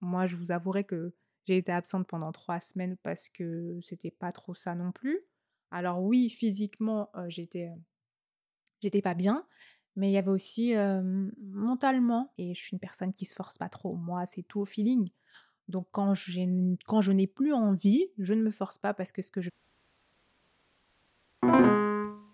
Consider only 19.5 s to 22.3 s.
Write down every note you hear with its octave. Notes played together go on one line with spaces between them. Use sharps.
B2
E4
C4
B2
G#3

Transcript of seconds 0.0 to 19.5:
Moi, je vous avouerai que j'ai été absente pendant trois semaines parce que c'était pas trop ça non plus. Alors oui, physiquement, euh, j'étais, j'étais pas bien, mais il y avait aussi mentalement, et je suis une personne qui se force pas trop. Moi, c'est tout au feeling. Donc quand, quand je n'ai plus envie, je ne me force pas parce que ce que je